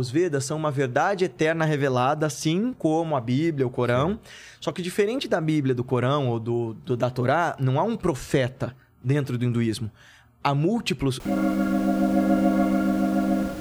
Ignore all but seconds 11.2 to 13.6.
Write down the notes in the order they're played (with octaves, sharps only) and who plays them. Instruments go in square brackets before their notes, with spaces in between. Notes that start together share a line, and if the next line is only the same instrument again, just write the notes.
[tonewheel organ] G3 C4 D#4 C#5 F5